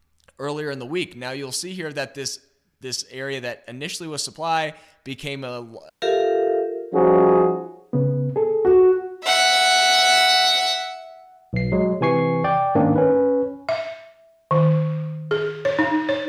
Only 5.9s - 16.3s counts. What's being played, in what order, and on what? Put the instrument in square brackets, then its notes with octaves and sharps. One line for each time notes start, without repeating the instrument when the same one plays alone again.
[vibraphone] F4 G4 A4 A#4 E5 F5
[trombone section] F3 G3 C#4 D#4 F#4 G#4
[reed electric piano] C#3 B3
G#4 A4
[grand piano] F#4
[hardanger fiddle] E5 F#5
[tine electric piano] B1 C7
F#3 G#3
C3 E3 G#5 C#6 C7
D5 G5
G#2 D#3 A#3 C#4 D4
C#4 B4
[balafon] E5
D#3
G#4
C#5
D#4
C#5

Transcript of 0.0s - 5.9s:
earlier in the week. Now you'll see here that this this area that initially was supply became a,